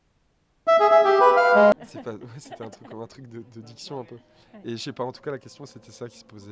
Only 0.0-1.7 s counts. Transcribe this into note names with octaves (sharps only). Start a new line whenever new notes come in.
E5
G#4
E5
G4
B4
F5
G#3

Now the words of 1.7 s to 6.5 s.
Ouais, C'était un truc comme un truc de, de diction un peu. Et je sais pas, en tout cas, la question c'était ça qui se posait.